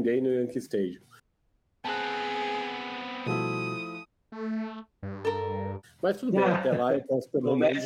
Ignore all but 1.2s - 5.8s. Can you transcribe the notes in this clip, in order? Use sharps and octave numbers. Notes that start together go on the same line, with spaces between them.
B3 C4 G#4 A5 F#6
B2 F3 G3 A3 E4 F#4 D#6
A3
G2
A4 A#4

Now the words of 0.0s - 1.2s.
Day no Yankee Stadium.